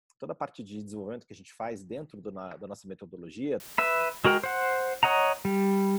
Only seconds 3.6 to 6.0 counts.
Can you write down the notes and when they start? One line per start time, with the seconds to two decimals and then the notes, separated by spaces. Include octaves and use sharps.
3.78 B4 E5 B5
4.25 G#3 F#4 A#4 G5
4.44 C5 F#5
5.03 C#5 D#5 F#5 A#5
5.45 G3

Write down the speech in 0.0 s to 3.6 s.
toda a parte de desenvolvimento que a gente faz dentro do, na, da nossa metodologia,